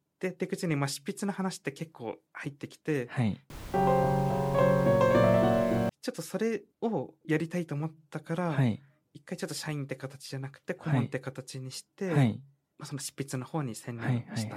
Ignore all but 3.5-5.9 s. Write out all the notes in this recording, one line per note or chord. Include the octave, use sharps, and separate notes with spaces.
C#3 F#3 G4
C5
C#3 F#3
C#3 F#3
C#5
C#3 F#3 C5
A#2 F#3 C#5
C5
C#5
A#2 F#3 D5
E5
E5
A#2 F#3 F#5
A#2 F#3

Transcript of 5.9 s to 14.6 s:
ちょっとそれをやりたいと思ったから、はい。一回ちょっと社員って形じゃなくて、顧問って形にして、はい。まあ、その執筆の方に専はいはい念した。